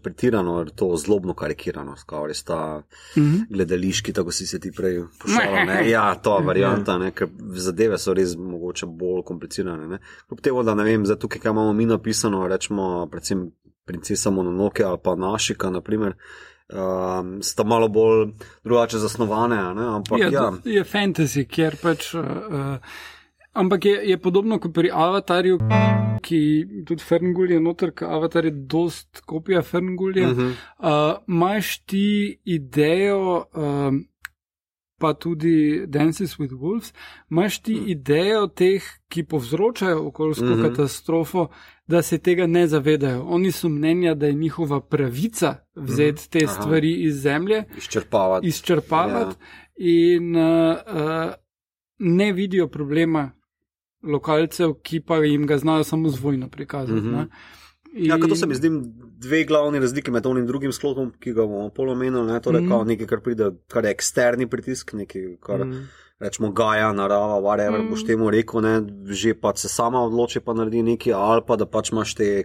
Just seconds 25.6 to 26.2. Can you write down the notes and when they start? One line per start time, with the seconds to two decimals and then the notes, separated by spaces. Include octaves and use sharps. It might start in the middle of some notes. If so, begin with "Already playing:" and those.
Already playing: A2
25.70 G3 A3